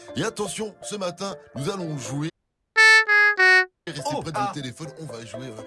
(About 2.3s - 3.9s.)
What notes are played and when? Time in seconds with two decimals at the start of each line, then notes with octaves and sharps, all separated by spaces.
2.77 A4
3.08 G#4
3.38 F#4